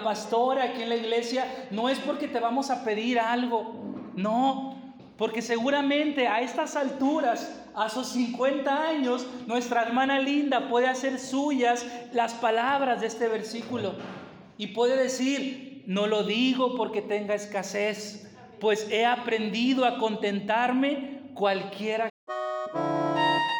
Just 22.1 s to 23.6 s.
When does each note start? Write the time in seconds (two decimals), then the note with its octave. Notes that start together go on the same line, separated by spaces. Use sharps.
22.29 F#4 D#5
22.74 D3 F3 E4
23.17 A#5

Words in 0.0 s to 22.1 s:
pastora aquí en la iglesia, no es porque te vamos a pedir algo, no, porque seguramente a estas alturas, a sus 50 años, nuestra hermana linda puede hacer suyas las palabras de este versículo y puede decir, no lo digo porque tenga escasez, pues he aprendido a contentarme cualquiera